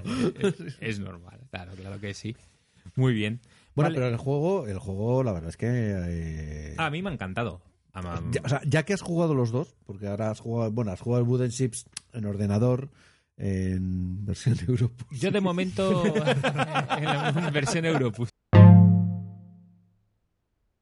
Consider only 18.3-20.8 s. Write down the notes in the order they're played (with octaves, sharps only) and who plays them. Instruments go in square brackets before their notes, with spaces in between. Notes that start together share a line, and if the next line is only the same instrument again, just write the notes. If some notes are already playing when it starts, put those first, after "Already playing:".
[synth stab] G#2 F3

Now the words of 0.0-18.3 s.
normal, Es, es normal, claro, claro que sí. Muy bien. Bueno, Vale. pero el juego, el juego, la verdad es que... eh, A mí me ha encantado. Ya, o sea, ya que has jugado los dos, porque ahora has jugado, bueno, has jugado el Wooden Ships en ordenador, en versión Europa. Yo de momento en la versión Europus.